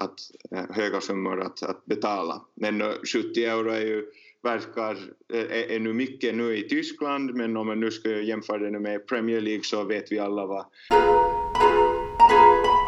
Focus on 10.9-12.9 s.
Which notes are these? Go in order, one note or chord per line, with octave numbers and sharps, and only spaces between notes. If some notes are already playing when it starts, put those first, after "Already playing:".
F4 G#4 B4 A#5
B5
F4 G#4 B4 A#5
A#5
F4 G#4 B4 B5
B5